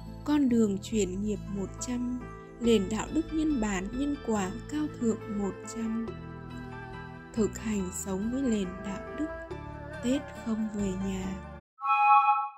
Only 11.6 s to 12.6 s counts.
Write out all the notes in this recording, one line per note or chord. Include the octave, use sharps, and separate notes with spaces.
G#5 C#6 E6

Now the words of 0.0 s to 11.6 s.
Con đường chuyển nghiệp 100 Nền đạo đức nhân bản, nhân quả cao thượng 100 Thực hành sống với nền đạo đức, Tết không về nhà,